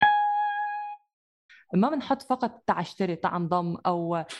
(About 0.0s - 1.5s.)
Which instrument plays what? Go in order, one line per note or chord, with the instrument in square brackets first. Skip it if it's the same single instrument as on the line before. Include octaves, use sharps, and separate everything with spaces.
[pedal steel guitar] G#5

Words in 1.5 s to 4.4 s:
ما بنحط فقط تاع اشتري تاع انضم أو